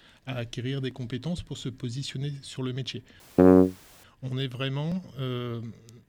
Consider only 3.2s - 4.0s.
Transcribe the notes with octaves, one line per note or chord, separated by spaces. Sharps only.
F#2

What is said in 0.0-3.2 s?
à acquérir des compétences pour se positionner sur le métier.